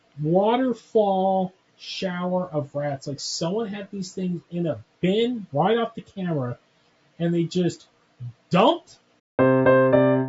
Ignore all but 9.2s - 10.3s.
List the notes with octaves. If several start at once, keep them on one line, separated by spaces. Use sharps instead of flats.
C3 C5
C3 C5
C3 D5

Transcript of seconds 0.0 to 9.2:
waterfall shower of rats. Like someone had these things in a bin right off the camera, and they just dumped